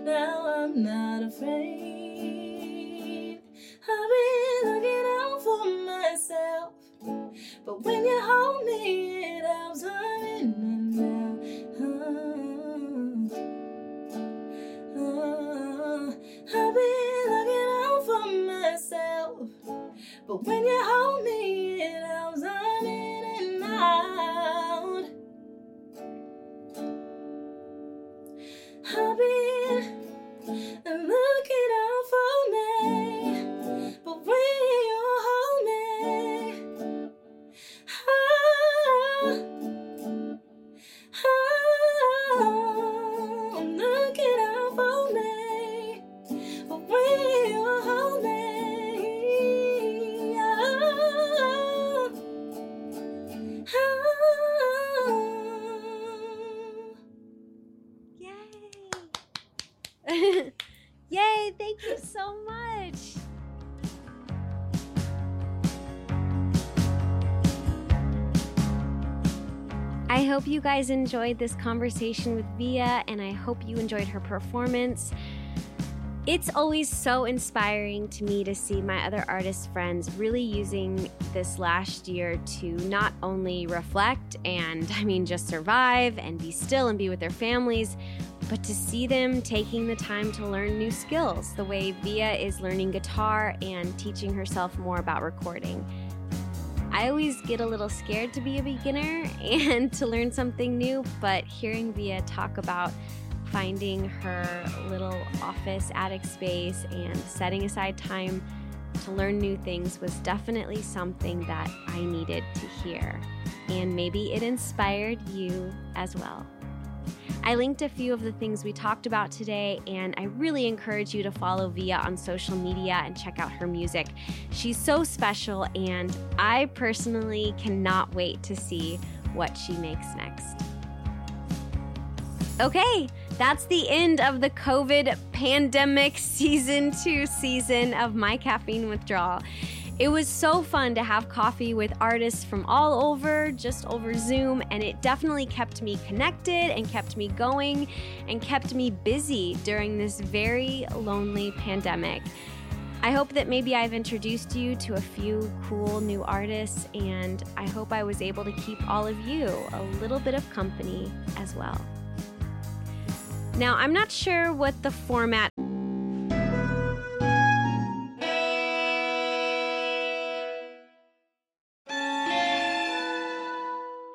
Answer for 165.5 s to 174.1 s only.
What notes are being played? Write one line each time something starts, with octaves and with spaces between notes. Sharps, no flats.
C2
D#1 F#2 B3 E5
B4
A#2 C#4 G#5
C2 A#5
B3 E4
C#4 A5
E4 F5
B4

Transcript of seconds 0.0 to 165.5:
Now I'm not afraid. I've been looking out for myself. But when you hold me, it helps I'm in and out. Oh, oh, I'll be looking out for myself. But when you hold me, it helps guys enjoyed this conversation with VIAA, and I hope you enjoyed her performance. It's always so inspiring to me to see my other artist friends really using this last year to not only reflect and, I mean, just survive and be still and be with their families, but to see them taking the time to learn new skills, the way VIAA is learning guitar and teaching herself more about recording. I always get a little scared to be a beginner and to learn something new, but hearing VIAA talk about finding her little office attic space and setting aside time to learn new things was definitely something that I needed to hear. And maybe it inspired you as well. I linked a few of the things we talked about today, and I really encourage you to follow VIAA on social media and check out her music. She's so special, and I personally cannot wait to see what she makes next. Okay, that's the end of the COVID pandemic season two season of My Caffeine Withdrawal. It was so fun to have coffee with artists from all over, just over Zoom, and it definitely kept me connected and kept me going and kept me busy during this very lonely pandemic. I hope that maybe I've introduced you to a few cool new artists, and I hope I was able to keep all of you a little bit of company as well. Now, I'm not sure what the format